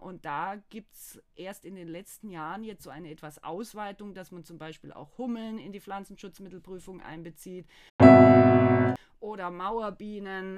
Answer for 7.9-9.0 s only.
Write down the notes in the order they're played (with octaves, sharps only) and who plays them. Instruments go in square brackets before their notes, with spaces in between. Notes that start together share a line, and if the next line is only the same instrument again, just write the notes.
[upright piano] G#1 B2 E5